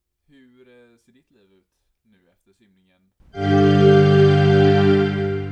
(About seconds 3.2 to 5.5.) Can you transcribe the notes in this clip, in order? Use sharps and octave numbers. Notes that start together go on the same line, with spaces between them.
G2 D3 G4 F5 G6